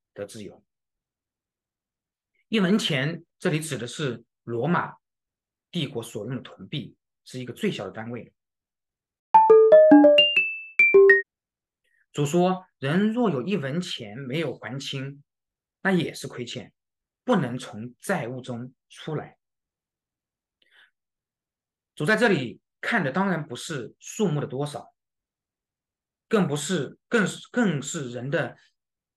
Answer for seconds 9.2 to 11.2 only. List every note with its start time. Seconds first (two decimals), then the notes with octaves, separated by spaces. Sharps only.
9.34 A5
9.50 A4
9.72 D#5
9.91 D4
10.04 D5
10.18 F7
10.37 E7
10.79 D7
10.94 G4
11.10 A#6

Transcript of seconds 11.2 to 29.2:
主说：“人若有一文钱没有还清，那也是亏欠，不能从债务中出来。”主在这里看的当然不是数目的多少，更不是，更是更是人的